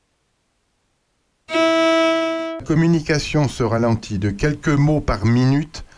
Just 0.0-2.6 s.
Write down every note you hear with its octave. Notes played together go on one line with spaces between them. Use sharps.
E4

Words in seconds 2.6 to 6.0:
communication se ralentit de quelques mots par minute